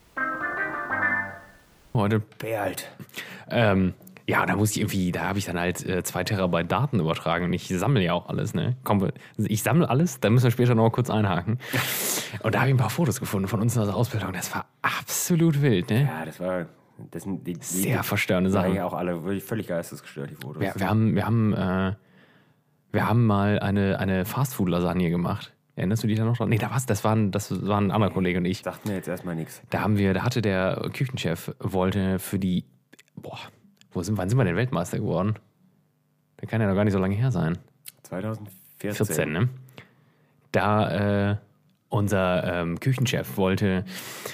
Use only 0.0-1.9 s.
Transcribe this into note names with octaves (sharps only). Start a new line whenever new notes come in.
D2 C4 D#4
D2 D4 F4
D#4 G4
D3
D4 F4
G2 C4 D#4
B3 D4